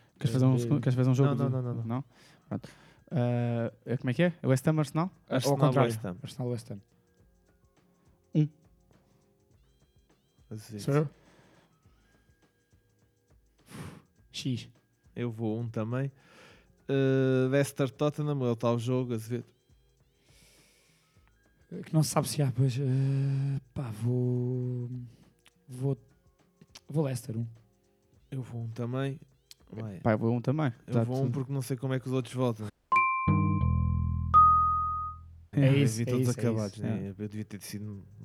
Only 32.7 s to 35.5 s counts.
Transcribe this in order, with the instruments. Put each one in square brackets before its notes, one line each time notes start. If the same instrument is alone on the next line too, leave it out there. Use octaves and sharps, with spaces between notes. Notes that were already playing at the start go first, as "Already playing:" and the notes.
[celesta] C6 D7
[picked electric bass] G2 D#3
E1
[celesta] D#6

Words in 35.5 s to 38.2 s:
É Eu isso, vi é todos isso, é acabados. isso, né? Eu devia ter sido